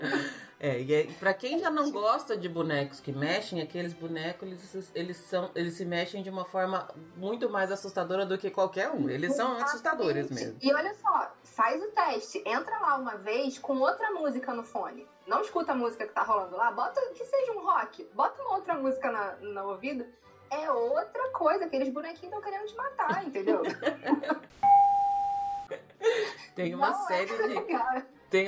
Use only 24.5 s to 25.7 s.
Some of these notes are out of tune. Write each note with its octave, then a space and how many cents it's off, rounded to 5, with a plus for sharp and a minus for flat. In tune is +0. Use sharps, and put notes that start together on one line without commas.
G5 +40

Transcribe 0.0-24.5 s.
É, e é, pra quem já não gosta de bonecos que mexem, aqueles bonecos, eles, eles, são, eles se mexem de uma forma muito mais assustadora do que qualquer um. Eles são Exatamente. assustadores mesmo. E olha só, faz o teste, entra lá uma vez com outra música no fone. Não escuta a música que tá rolando lá, bota que seja um rock, bota uma outra música na, no ouvido é outra coisa. Aqueles bonequinhos estão querendo te matar, entendeu?